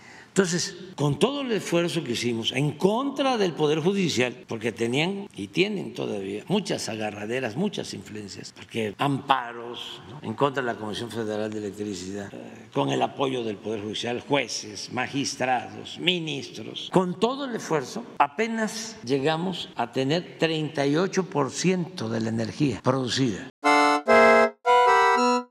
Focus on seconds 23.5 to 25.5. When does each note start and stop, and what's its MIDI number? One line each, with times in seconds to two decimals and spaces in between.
23.65 23.96 62
23.65 23.96 69
23.65 23.96 77
23.65 23.96 78
23.65 23.96 84
23.65 23.96 88
24.08 24.43 58
24.08 24.43 68
24.08 24.43 72
24.08 24.43 76
24.66 24.86 71
24.66 24.86 77
24.66 24.86 78
24.86 25.15 67
24.86 25.15 70
24.86 25.15 78
24.86 25.15 83
24.86 25.15 88
25.17 25.37 59
25.17 25.37 88
25.17 25.37 89